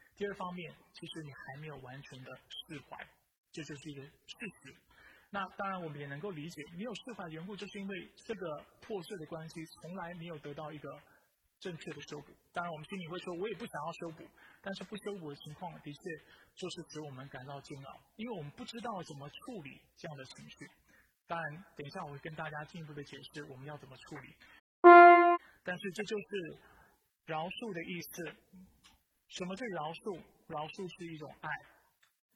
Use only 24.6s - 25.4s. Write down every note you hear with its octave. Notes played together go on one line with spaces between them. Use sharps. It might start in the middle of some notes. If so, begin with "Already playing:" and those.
F4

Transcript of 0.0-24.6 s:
第二方面，其实你还没有完全的释怀，这就是一个事实。那当然，我们也能够理解，没有释怀的缘故，就是因为这个破碎的关系从来没有得到一个正确的修补。当然，我们心里会说，我也不想要修补，但是不修补的情况，的确就是使我们感到煎熬，因为我们不知道怎么处理这样的情绪。当然，等一下我会跟大家进一步的解释我们要怎么处理。